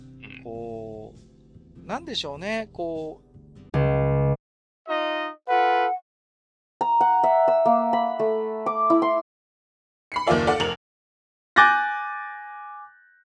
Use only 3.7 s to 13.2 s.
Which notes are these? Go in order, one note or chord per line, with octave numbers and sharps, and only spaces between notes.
C#2
D#4 F4 D#5
F4 A4 B4 F#5
A#5
F#5
E5
E6
A#3
B5
A3
D6
E4
C6
B5 C7 C#7
F#1 D#2 A#3 F4 D5 E5
A4 D5 F5 F#5
F1 A#4 F7 F#7
G#5 D6 F#6 G6 A6 A#6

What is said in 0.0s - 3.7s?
こう、なんでしょうね、こ